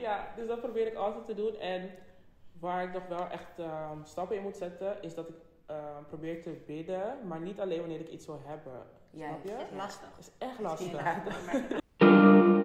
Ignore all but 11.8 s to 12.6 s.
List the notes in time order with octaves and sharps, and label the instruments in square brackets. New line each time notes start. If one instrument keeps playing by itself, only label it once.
[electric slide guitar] G3 D4 F4 A#4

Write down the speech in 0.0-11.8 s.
Ja, dus dat probeer ik altijd te doen. En waar ik nog wel echt um, stappen in moet zetten, is dat ik uh, probeer te bidden, maar niet alleen wanneer ik iets wil hebben. Ja, snap je? is lastig. is echt lastig.